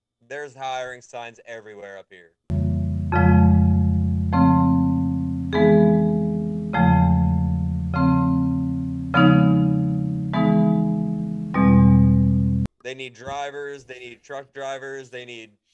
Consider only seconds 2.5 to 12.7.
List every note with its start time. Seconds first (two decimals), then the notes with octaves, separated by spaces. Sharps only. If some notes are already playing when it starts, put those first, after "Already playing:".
Already playing: F2 C#3 E3 G3 A#3
3.12 F2 C#3 F3 G#3
4.33 C#3 F3 A3 C4
5.53 E3 G#3 B3 D#4 G#4
6.73 E2 C#3 F3 A3
7.94 C#3 F3 A3 C4
9.14 C#3 F3 G#3 B3 D#4
10.34 E3 G#3 B3 D#4 G#4
11.54 E2 B2 G3 C4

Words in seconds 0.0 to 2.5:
There's hiring signs everywhere up here.